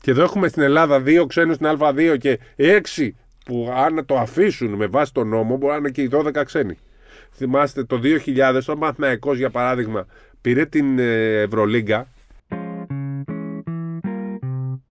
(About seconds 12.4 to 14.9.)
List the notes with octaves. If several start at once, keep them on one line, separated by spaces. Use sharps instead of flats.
F3 G#3 C#4 F4
C#3
E3 G#3 C#4
E3
G3 A#3 F4 A#4
C3